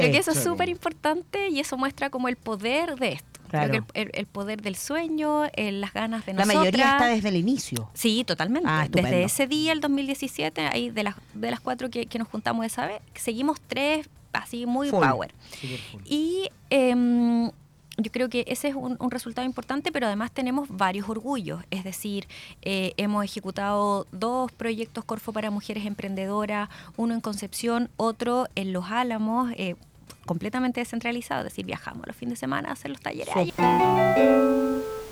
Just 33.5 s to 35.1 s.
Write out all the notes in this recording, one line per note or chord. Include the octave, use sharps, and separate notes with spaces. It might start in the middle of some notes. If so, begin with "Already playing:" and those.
F3 B3 D4 G#5 A5
C2 F#4
E5 G5
C4 C#4 A4 C5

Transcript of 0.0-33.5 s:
creo que eso es súper importante y eso muestra como el poder de esto. Claro. Creo que el, poder del sueño, el- las ganas de La nosotras. mayoría está desde el inicio. Sí, totalmente. Ah. Desde ese día, el 2017, ahí de las, de las cuatro que, que nos juntamos esa vez, seguimos tres así muy Full. power. Full. Y em, yo creo que ese es un, un resultado importante, pero además tenemos varios orgullos. Es decir, eh, hemos ejecutado dos proyectos Corfo para mujeres emprendedoras, uno en Concepción, otro en Los Álamos. eh, completamente descentralizado, es decir, viajamos los fines de semana a hacer los talleres Súper.